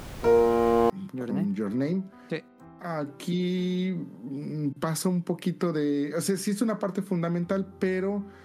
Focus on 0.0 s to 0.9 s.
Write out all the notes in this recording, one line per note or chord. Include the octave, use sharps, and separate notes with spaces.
A#2 A#4